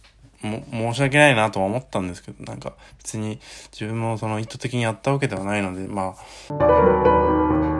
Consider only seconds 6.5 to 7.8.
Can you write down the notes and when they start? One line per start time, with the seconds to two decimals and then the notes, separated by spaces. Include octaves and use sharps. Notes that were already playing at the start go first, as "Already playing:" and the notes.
Already playing: D3
6.60 D#2 D5
6.69 B4
6.77 A#4
6.82 F#3 B4
7.05 D#2 B4
7.27 D#3
7.50 D#2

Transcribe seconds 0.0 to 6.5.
も、申し訳ないなとは思ったんですけど、なんか別に自分もその意図的にやったわけではないので、まあ、